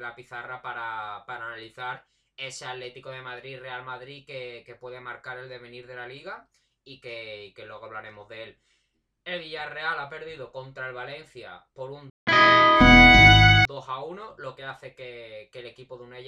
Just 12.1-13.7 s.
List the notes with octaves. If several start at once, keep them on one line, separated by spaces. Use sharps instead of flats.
E4 D#5
E1 B3 F#5
G#1